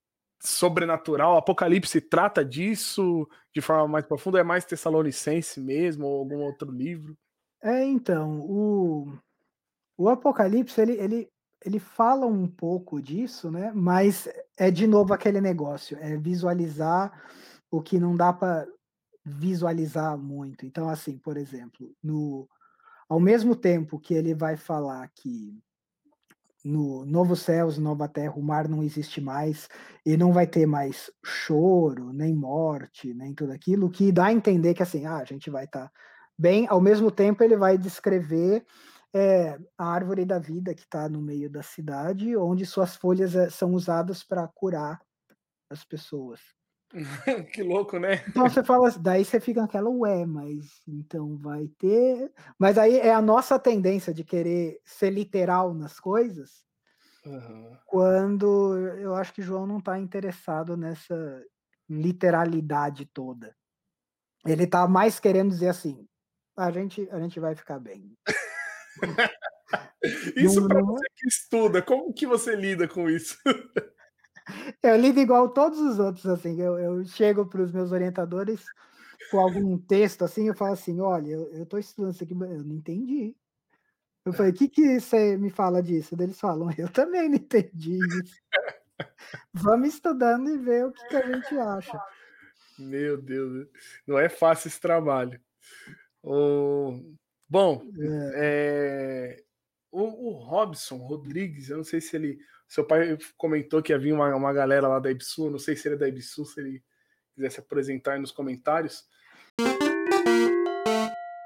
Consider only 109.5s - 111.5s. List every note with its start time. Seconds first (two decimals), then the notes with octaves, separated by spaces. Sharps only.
109.59 A#3
109.65 C4 G4
109.81 D4
109.86 E4
110.07 F4 G4
110.26 A#3 F4
110.46 G4
110.66 F5
110.86 A3 F5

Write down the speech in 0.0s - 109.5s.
sobrenatural. Apocalipse trata disso de forma mais profunda? É mais Tessalonicense mesmo, ou algum outro livro? É, então, o, o Apocalipse, ele, ele, ele fala um pouco disso, né? Mas é de novo aquele negócio, é visualizar o que não dá para visualizar muito. Então, assim, por exemplo, no ao mesmo tempo que ele vai falar que no Novo Céus, Nova Terra, o mar não existe mais e não vai ter mais choro, nem morte, nem tudo aquilo, que dá a entender que assim, ah, a gente vai estar tá bem. Ao mesmo tempo, ele vai descrever é, a árvore da vida que está no meio da cidade, onde suas folhas é, são usadas para curar as pessoas. que louco, né? Então você fala, daí você fica aquela, ué, mas então vai ter. Mas aí é a nossa tendência de querer ser literal nas coisas, uhum. quando eu acho que João não está interessado nessa literalidade toda. Ele está mais querendo dizer assim: a gente, a gente vai ficar bem. isso para você que estuda, como que você lida com isso? Eu lido igual todos os outros, assim. Eu, eu chego para os meus orientadores com algum texto, assim, eu falo assim: olha, eu estou estudando isso aqui, eu não entendi. Eu falei: o que, que você me fala disso? Eles falam: eu também não entendi isso. Vamos estudando e ver o que, que a gente acha. Meu Deus, não é fácil esse trabalho. O... Bom, é. É... O, o Robson Rodrigues, eu não sei se ele seu pai comentou que havia uma, uma galera lá da Ibsu, não sei se ele é da Ibsu, se ele quiser se apresentar aí nos comentários.